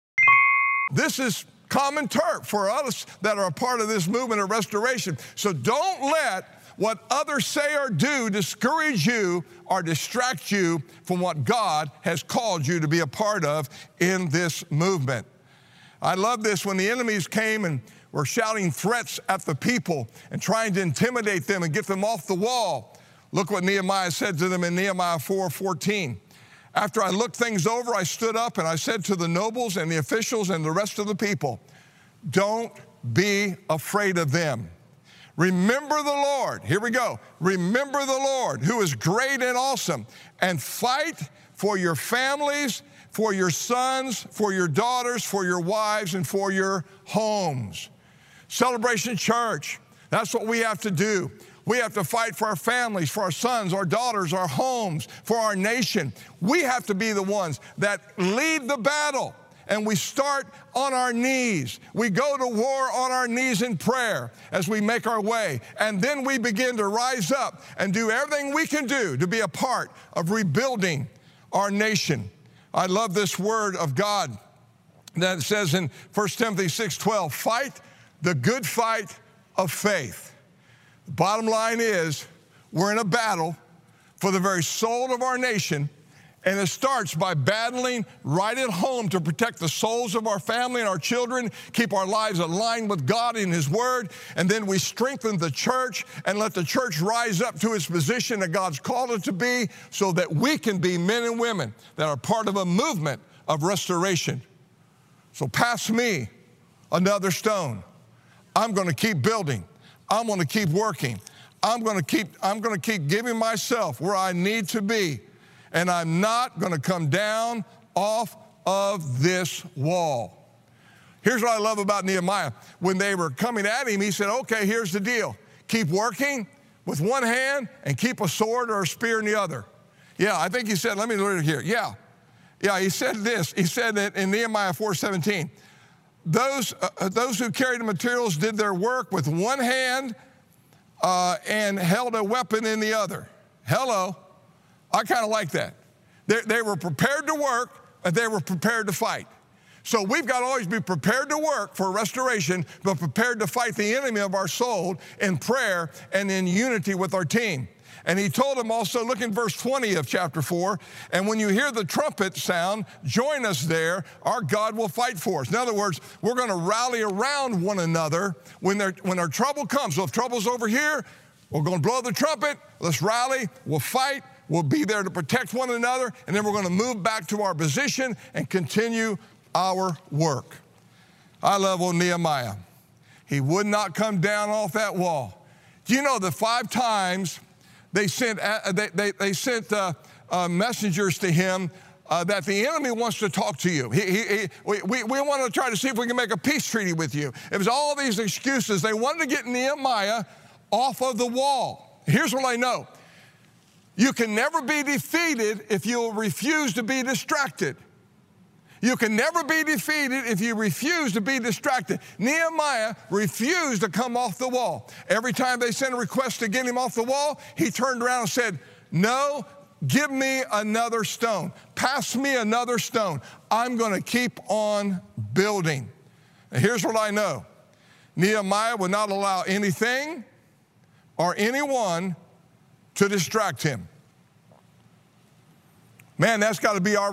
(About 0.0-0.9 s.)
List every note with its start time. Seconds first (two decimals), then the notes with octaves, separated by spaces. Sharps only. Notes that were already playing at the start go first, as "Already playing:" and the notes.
0.18 C7
0.23 D#7
0.28 C#6
0.32 C#7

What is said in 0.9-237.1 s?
this is common turf for us that are a part of this movement of restoration. So don't let what others say or do discourage you or distract you from what God has called you to be a part of in this movement. I love this when the enemies came and were shouting threats at the people and trying to intimidate them and get them off the wall. Look what Nehemiah said to them in Nehemiah 4 14. After I looked things over, I stood up and I said to the nobles and the officials and the rest of the people, Don't be afraid of them. Remember the Lord. Here we go. Remember the Lord, who is great and awesome, and fight for your families, for your sons, for your daughters, for your wives, and for your homes. Celebration Church, that's what we have to do. We have to fight for our families, for our sons, our daughters, our homes, for our nation. We have to be the ones that lead the battle. And we start on our knees. We go to war on our knees in prayer as we make our way. And then we begin to rise up and do everything we can do to be a part of rebuilding our nation. I love this word of God that says in 1 Timothy 6:12, fight the good fight of faith. Bottom line is, we're in a battle for the very soul of our nation, and it starts by battling right at home to protect the souls of our family and our children, keep our lives aligned with God in His Word, and then we strengthen the church and let the church rise up to its position that God's called it to be so that we can be men and women that are part of a movement of restoration. So pass me another stone. I'm going to keep building. I'm going to keep working. I'm going to keep I'm going to keep giving myself where I need to be. And I'm not going to come down off of this wall. Here's what I love about Nehemiah. When they were coming at him, he said, "Okay, here's the deal. Keep working with one hand and keep a sword or a spear in the other." Yeah, I think he said, let me read it here. Yeah. Yeah, he said this. He said that in Nehemiah 4:17 those, uh, uh, those who carried the materials did their work with one hand uh, and held a weapon in the other. Hello. I kind of like that. They, they were prepared to work, and they were prepared to fight. So we've got to always be prepared to work for restoration, but prepared to fight the enemy of our soul in prayer and in unity with our team. And he told him also, look in verse 20 of chapter 4, and when you hear the trumpet sound, join us there. Our God will fight for us. In other words, we're going to rally around one another when, when our trouble comes. So if trouble's over here, we're going to blow the trumpet. Let's rally. We'll fight. We'll be there to protect one another. And then we're going to move back to our position and continue our work. I love old Nehemiah. He would not come down off that wall. Do you know the five times they sent, uh, they, they, they sent uh, uh, messengers to him uh, that the enemy wants to talk to you. He, he, he, we, we, we want to try to see if we can make a peace treaty with you. It was all these excuses. They wanted to get Nehemiah off of the wall. Here's what I know you can never be defeated if you'll refuse to be distracted. You can never be defeated if you refuse to be distracted. Nehemiah refused to come off the wall. Every time they sent a request to get him off the wall, he turned around and said, No, give me another stone. Pass me another stone. I'm going to keep on building. And here's what I know Nehemiah would not allow anything or anyone to distract him. Man, that's got to be our